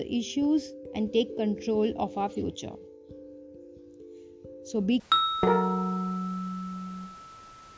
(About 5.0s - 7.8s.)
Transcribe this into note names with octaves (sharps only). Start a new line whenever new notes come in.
E6
F#3 A4 A#4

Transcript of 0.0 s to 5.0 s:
the issues and take control of our future. So be